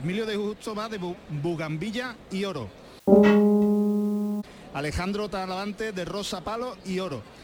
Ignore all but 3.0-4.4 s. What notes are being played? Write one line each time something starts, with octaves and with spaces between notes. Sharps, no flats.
G3
G#3